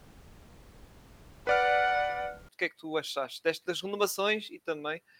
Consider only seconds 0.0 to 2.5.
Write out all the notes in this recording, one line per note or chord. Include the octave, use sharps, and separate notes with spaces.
B4 D5 F#5 F6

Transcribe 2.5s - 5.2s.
que é que tu achaste destas renovações e também